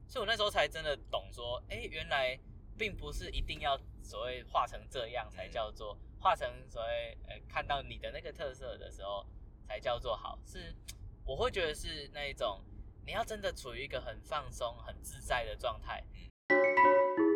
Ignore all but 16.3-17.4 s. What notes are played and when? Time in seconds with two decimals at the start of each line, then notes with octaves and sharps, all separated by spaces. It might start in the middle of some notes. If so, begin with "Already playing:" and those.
16.50 D4 F#4 C#5 B6
16.64 C#7
16.77 B5 B6
16.83 D4 F#4 C#5
17.17 E4 G#4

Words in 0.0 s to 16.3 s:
所以我那时候才真的懂说，哎，原来并不是一定要所谓画成这样才叫做画成所谓呃看到你的那个特色的时候才叫做好，是我会觉得是那一种你要真的处于一个很放松、很自在的状态，嗯。